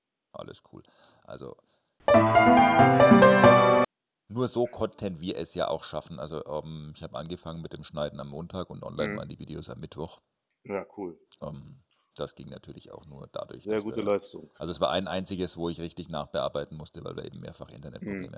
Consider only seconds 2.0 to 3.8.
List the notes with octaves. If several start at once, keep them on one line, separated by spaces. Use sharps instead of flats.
D5
A2 E5
F5
B3
G5
C3 F5
D5
G3
C5
B2 D5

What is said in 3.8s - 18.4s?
nur so konnten wir es ja auch schaffen. Also ähm, ich habe angefangen mit dem Schneiden am Montag und online Mhm. waren die Videos am Mittwoch. Ja, cool. Ähm, das ging natürlich auch nur dadurch, Sehr gute wir, Leistung. also es war ein einziges, wo ich richtig nachbearbeiten musste, weil wir eben mehrfach Internetprobleme